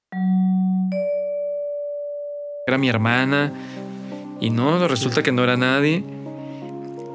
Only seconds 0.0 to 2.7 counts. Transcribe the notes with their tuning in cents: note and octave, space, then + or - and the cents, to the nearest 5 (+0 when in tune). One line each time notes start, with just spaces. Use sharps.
F#3 +15
D5 -20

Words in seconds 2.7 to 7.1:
era mi hermana y no, resulta que no era nadie.